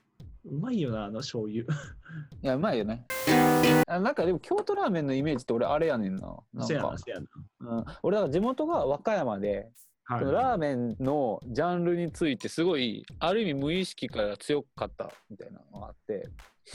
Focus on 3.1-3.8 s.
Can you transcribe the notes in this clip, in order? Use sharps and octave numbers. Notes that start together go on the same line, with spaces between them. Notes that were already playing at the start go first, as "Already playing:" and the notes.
Already playing: C5
D#3 G3 B3
D#3 G3 B3 B4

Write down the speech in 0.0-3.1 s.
うまいよな、あの醤油。いや、うまいよね。